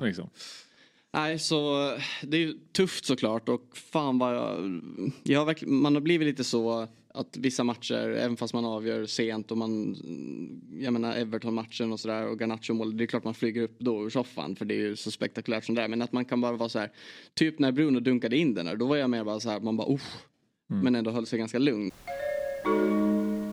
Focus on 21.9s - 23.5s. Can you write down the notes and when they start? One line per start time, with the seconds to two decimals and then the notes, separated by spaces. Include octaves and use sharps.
22.08 C#5 F5
22.20 D5
22.65 G#3 D#4 F#4 A4